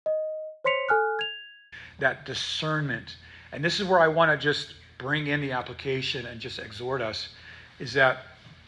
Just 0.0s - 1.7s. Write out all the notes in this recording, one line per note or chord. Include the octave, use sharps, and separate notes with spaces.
D#5
C5 C#5 C6 B6 C#7 F7
A4 G#5 F6 F#6
G#6 F7